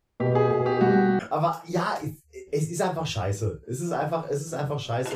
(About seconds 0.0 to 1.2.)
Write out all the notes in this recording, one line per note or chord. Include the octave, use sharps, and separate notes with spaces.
B2 G4
G#4
B2 G#4
G4
G3 F#4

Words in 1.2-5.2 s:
Aber ja, es, es ist einfach scheiße. Es ist einfach, es ist einfach scheiße.